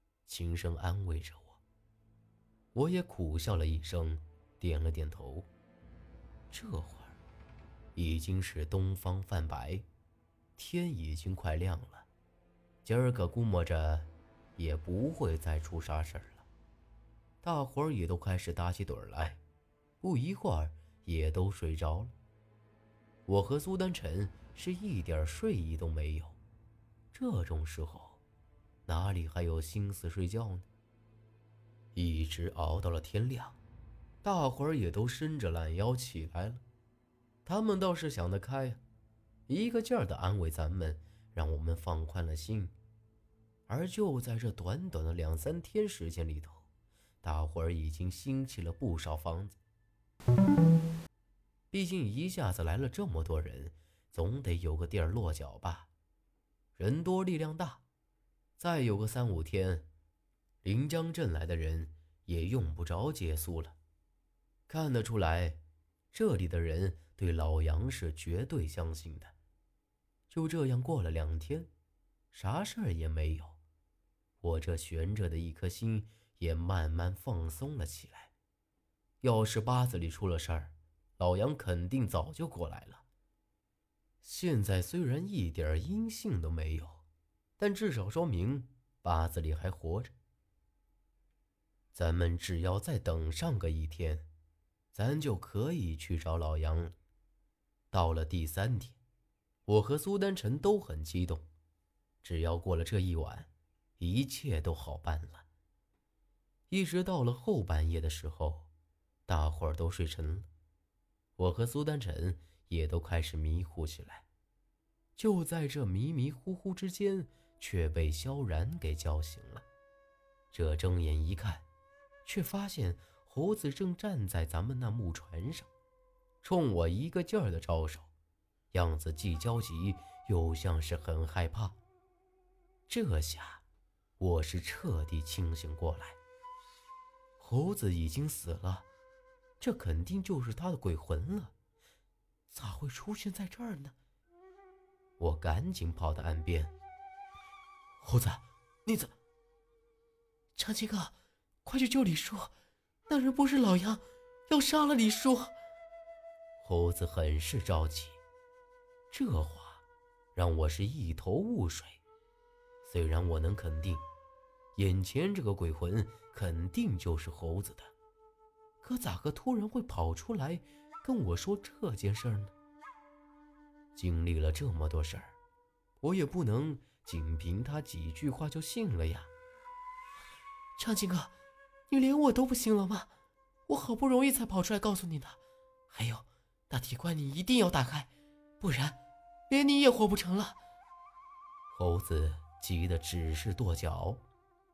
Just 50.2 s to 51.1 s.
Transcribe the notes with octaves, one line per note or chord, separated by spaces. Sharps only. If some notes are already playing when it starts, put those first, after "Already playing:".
B2
G3
D4
E3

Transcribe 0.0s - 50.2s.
轻声安慰着我。我也苦笑了一声，点了点头。这会儿已经是东方泛白，天已经快亮了。今儿个估摸着也不会再出啥事儿了。大伙儿也都开始打起盹来，不一会儿也都睡着了。我和苏丹臣是一点睡意都没有。这种时候，哪里还有心思睡觉呢？一直熬到了天亮，大伙儿也都伸着懒腰起来了。他们倒是想得开，一个劲儿的安慰咱们，让我们放宽了心。而就在这短短的两三天时间里头，大伙儿已经兴起了不少房子。